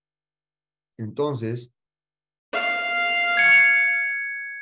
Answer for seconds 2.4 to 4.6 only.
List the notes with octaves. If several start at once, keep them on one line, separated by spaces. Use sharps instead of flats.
F5
G#6 C#7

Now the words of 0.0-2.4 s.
Entonces,